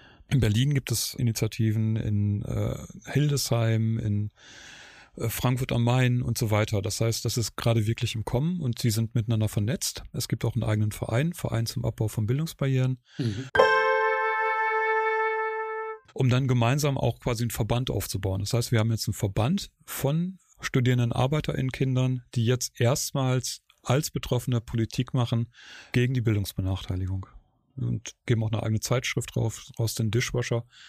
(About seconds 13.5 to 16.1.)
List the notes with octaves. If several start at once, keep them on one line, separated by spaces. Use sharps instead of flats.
A4 C5 G6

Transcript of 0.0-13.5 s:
In Berlin gibt es Initiativen, in äh, Hildesheim, in äh, Frankfurt am Main und so weiter. Das heißt, das ist gerade wirklich im Kommen und sie sind miteinander vernetzt. Es gibt auch einen eigenen Verein, Verein zum Abbau von Bildungsbarrieren, mhm.